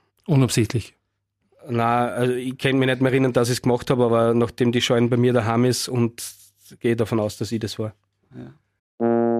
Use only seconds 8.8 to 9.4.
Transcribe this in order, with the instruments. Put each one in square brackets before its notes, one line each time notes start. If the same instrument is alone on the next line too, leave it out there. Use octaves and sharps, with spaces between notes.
[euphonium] A#2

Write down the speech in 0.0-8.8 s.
Unabsichtlich? Na, also ich kann mich nicht mehr erinnern, dass ich es gemacht habe, aber nachdem die Schalen bei mir daheim ist und gehe davon aus, dass ich das war. Ja.